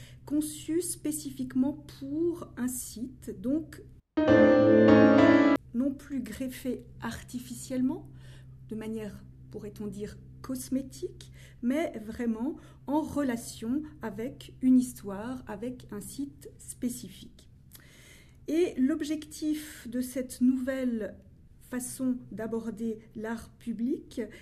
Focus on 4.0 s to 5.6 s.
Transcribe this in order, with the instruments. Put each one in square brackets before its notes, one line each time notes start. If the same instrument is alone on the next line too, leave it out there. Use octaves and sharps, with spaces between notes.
[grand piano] D#4
[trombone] A2 [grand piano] C4 D4
[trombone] A2
[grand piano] C#4 D#4
D4 E4